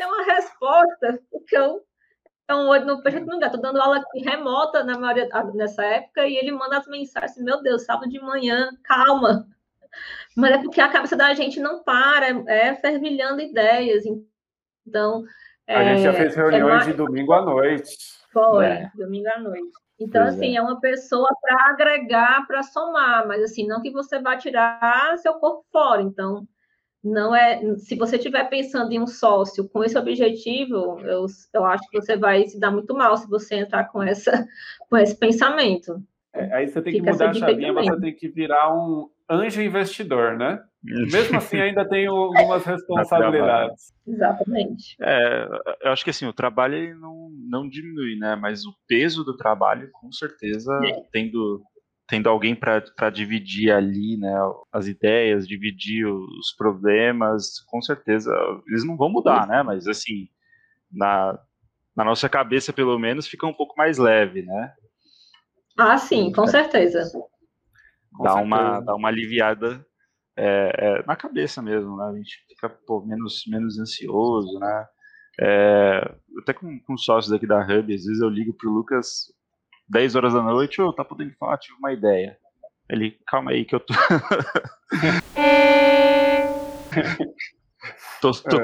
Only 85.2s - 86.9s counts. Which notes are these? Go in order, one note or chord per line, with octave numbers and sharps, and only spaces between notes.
C#4 D4